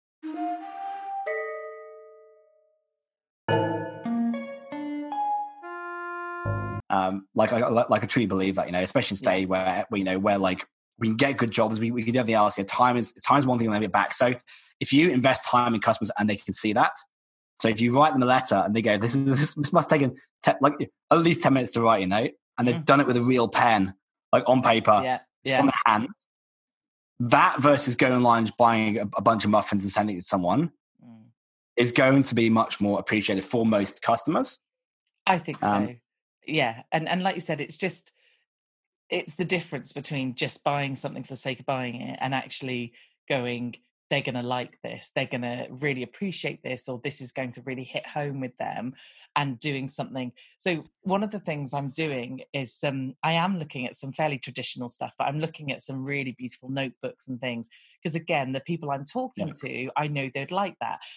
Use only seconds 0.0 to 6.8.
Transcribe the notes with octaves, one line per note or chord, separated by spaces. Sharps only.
D#4
F5
G5
A4 D5 D#5 D#6 B6 C#7
A2 D#3 E3 D#4 C5 A5
A#3
C#5
D4
G#5
F4
G#1